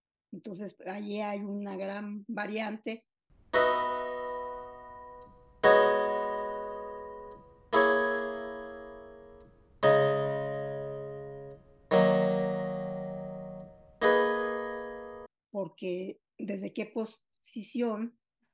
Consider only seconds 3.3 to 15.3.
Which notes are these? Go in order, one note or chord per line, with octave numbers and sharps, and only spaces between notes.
B3 D#4 F#4 B4 E5
G#3 B3 D#4 F#4 C#5
A#3 E4 G#4 C#5
C#3 G#3 D#4
D#3 F#3 A#3
A#3 D#4 G#4 B4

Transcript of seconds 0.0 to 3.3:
Entonces, allí hay una gran variante